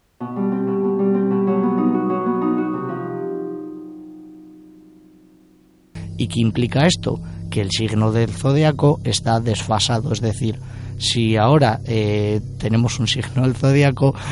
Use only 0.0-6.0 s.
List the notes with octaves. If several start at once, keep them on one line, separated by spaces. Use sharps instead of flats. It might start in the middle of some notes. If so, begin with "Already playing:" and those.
B2
G3
C4
B2
B2
G3
C4
B2
F#3
B3
D#4
F#4
F#3
B3
D#4
F#4
C3
F3